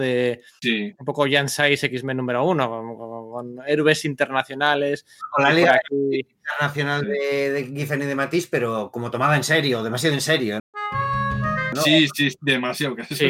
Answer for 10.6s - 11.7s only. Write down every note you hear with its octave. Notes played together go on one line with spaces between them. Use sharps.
G#4
C3 C#5
G#3
B2 G#3
C3 D#3 D#5
C5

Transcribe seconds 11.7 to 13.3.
¿no? sí, sí, demasiado, eso Sí.